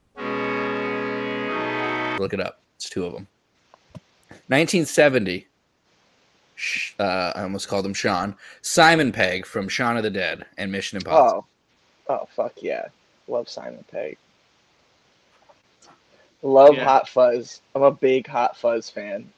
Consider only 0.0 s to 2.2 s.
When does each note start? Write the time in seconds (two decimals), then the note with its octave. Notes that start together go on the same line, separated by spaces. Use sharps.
0.17 B2 G#3 C#4 F#4
0.83 G#4
1.48 B2 F#3 A3 D#4
1.81 F#4 A4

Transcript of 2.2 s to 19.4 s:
Look it up. It's two of them. 1970. Sh- Uh, I almost called him Sean. Simon Pegg from Shaun of the Dead and Mission Impossible. Oh, oh fuck yeah, love Simon Pegg. Love Yeah. Hot Fuzz. I'm a big Hot Fuzz fan.